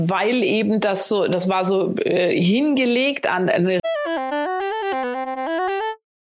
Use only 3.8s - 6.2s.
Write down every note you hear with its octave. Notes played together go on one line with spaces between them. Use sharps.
E5
D5
E4
C4
D4
F#4
G4
A4
G4
C4
B3
C4
C4
C4
E4
F#4
G4
A4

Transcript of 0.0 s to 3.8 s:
weil eben das so, das war so äh, hingelegt an eine